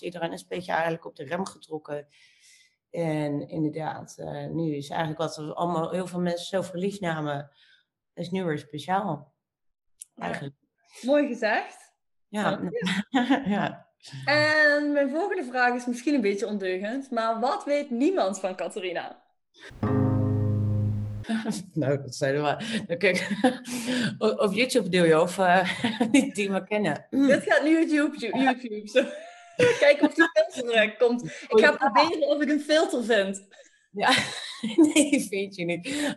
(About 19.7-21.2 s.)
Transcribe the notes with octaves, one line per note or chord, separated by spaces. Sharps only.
G#2 C3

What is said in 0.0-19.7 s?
Iedereen is een beetje eigenlijk op de rem getrokken. En inderdaad, uh, nu is eigenlijk wat er allemaal heel veel mensen zo verliefd namen, is nu weer speciaal. Eigenlijk. Mooi gezegd. Ja. ja. En mijn volgende vraag is misschien een beetje ondeugend, maar wat weet niemand van Catharina?